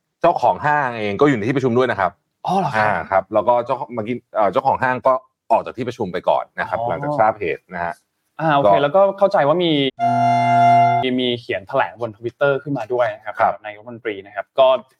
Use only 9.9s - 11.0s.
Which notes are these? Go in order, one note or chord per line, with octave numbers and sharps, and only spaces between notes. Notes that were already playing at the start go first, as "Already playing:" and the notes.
B2 F5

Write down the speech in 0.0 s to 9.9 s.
จ้าของห้างเองก็อยู่ในที่ประชุมด้วยนะครับอ๋อเหรอคอ่ารับครับแล้วก็เจ้าเมื่อกี้เอ่อเจ้าของห้างก็ออกจากที่ประชุมไปก่อนนะครับอ๋อหลังจากทราบเหตุนะฮะอ่าโอเคแล้วก็เข้าใจว่ามี